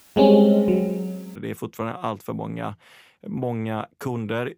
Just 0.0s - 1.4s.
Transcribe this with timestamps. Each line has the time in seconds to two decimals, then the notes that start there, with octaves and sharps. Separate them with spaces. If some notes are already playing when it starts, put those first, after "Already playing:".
0.16 G3 G#3 C4 C#4
0.68 F#3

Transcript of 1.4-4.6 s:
Det är fortfarande allt för många många kunder